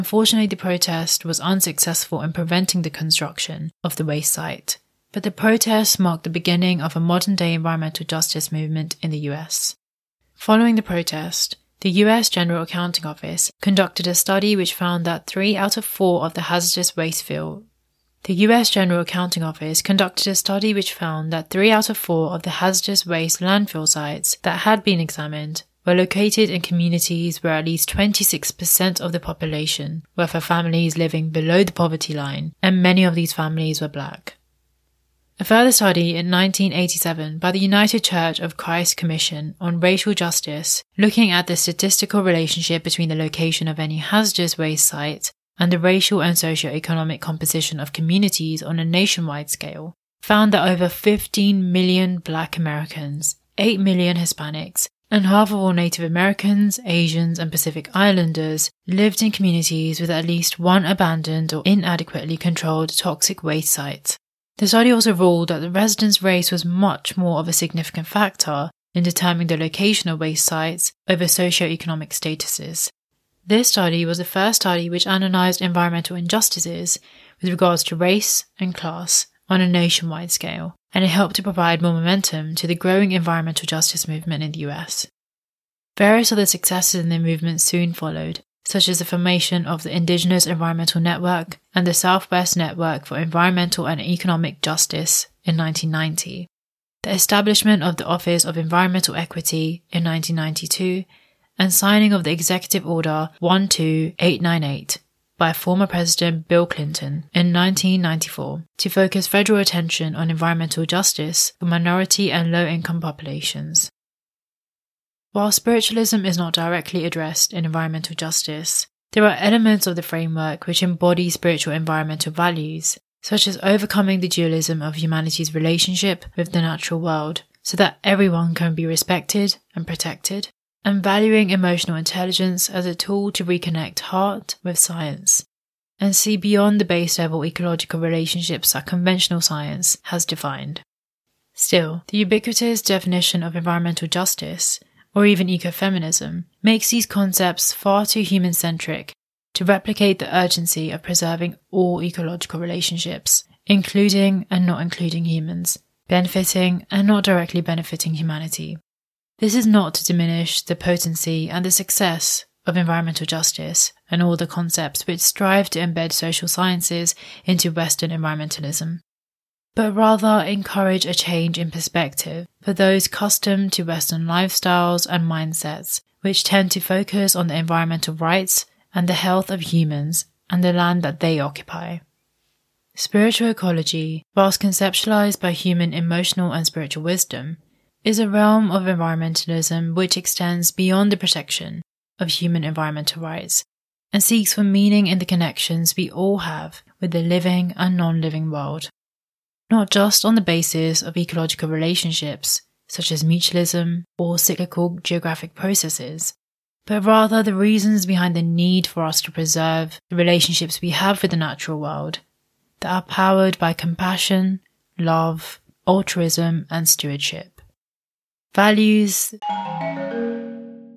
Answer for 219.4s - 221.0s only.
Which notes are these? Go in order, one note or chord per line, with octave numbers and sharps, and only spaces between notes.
G#5
G3 A#5
E3 G5
C#4 E5
G3 C#5
A#3 A#4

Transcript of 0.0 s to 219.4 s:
unfortunately the protest was unsuccessful in preventing the construction of the waste site. But the protest marked the beginning of a modern day environmental justice movement in the US. Following the protest, the US General Accounting Office conducted a study which found that three out of four of the hazardous waste field the US General Accounting Office conducted a study which found that three out of four of the hazardous waste landfill sites that had been examined were located in communities where at least 26% of the population were for families living below the poverty line, and many of these families were black. A further study in 1987 by the United Church of Christ Commission on Racial Justice, looking at the statistical relationship between the location of any hazardous waste site and the racial and socio-economic composition of communities on a nationwide scale, found that over 15 million black Americans, 8 million Hispanics, and half of all Native Americans, Asians, and Pacific Islanders lived in communities with at least one abandoned or inadequately controlled toxic waste site. The study also ruled that the residents' race was much more of a significant factor in determining the location of waste sites over socio-economic statuses. This study was the first study which analysed environmental injustices with regards to race and class on a nationwide scale, and it helped to provide more momentum to the growing environmental justice movement in the US. Various other successes in the movement soon followed, such as the formation of the Indigenous Environmental Network and the Southwest Network for Environmental and Economic Justice in 1990, the establishment of the Office of Environmental Equity in 1992, and signing of the Executive Order 12898 by former President Bill Clinton in 1994 to focus federal attention on environmental justice for minority and low income populations. While spiritualism is not directly addressed in environmental justice, there are elements of the framework which embody spiritual environmental values, such as overcoming the dualism of humanity's relationship with the natural world so that everyone can be respected and protected, and valuing emotional intelligence as a tool to reconnect heart with science and see beyond the base level ecological relationships that conventional science has defined. Still, the ubiquitous definition of environmental justice or even ecofeminism, makes these concepts far too human centric to replicate the urgency of preserving all ecological relationships, including and not including humans, benefiting and not directly benefiting humanity. This is not to diminish the potency and the success of environmental justice and all the concepts which strive to embed social sciences into Western environmentalism but rather encourage a change in perspective for those accustomed to Western lifestyles and mindsets, which tend to focus on the environmental rights and the health of humans and the land that they occupy. Spiritual ecology, whilst conceptualized by human emotional and spiritual wisdom, is a realm of environmentalism which extends beyond the protection of human environmental rights and seeks for meaning in the connections we all have with the living and non living world not just on the basis of ecological relationships, such as mutualism or cyclical geographic processes, but rather the reasons behind the need for us to preserve the relationships we have with the natural world that are powered by compassion, love, altruism, and stewardship. Values